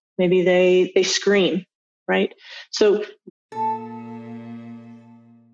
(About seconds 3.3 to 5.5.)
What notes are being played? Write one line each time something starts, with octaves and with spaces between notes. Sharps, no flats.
A#2 A4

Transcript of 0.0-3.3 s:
maybe they they scream right so